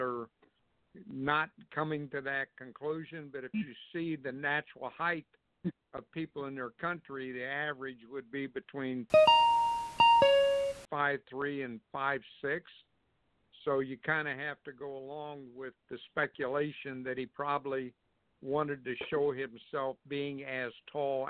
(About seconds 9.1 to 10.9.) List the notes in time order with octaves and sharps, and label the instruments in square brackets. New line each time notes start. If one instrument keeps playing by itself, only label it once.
[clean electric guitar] D#5
A#5
A#5
C#5